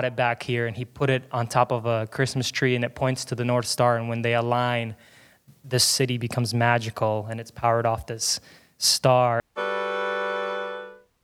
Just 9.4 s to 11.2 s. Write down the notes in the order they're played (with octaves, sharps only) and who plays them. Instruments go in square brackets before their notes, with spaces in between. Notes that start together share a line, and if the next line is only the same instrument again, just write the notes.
[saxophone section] G3 F#4 A4 B4 D5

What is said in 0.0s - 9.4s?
it back here, and he put it on top of a Christmas tree, and it points to the North Star. And when they align, this city becomes magical, and it's powered off this star.